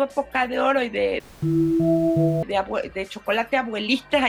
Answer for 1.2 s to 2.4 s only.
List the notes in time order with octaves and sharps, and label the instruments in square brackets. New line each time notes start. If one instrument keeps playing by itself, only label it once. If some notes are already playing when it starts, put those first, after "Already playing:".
[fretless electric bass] D#3 [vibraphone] E4
[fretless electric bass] E3 [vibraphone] E5
[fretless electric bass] D#3 [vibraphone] B4